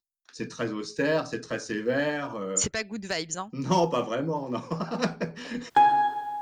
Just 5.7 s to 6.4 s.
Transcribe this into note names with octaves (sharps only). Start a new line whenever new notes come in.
G#5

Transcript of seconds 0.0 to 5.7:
C'est très austère, c'est très sévère. Euh... C'est pas good vibes, hein Non, pas vraiment, non.